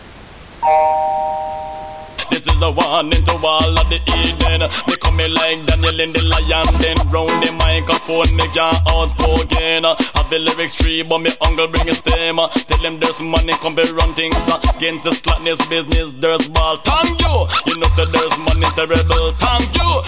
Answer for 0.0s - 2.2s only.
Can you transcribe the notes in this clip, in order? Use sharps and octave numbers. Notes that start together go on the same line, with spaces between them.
D#5 G5 A#5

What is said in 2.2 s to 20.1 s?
This is a warning to all of the Eden. evening. Me like Daniel in the lion, then round the microphone, me can't outspoken. Have the lyrics tree, but me uncle bring a stem. Tell him there's money, come be run things against the slackness business. There's ball, thank you. You know, say there's money terrible, thank you.